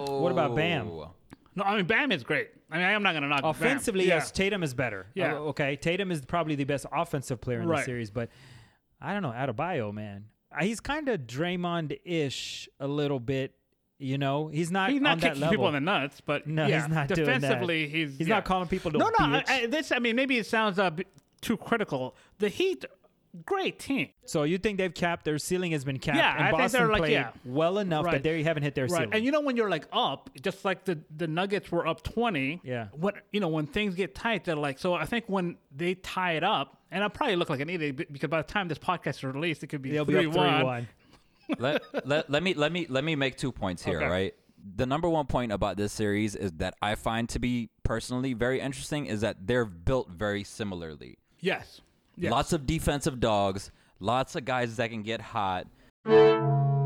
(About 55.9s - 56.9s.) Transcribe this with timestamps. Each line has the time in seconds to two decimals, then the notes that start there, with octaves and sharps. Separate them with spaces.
56.07 D3 A3 E4 A4
56.36 C#3